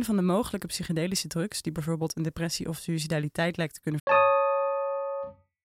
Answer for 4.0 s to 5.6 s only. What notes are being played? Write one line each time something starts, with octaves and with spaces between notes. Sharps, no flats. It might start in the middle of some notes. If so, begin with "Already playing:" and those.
C#5 A5 D#6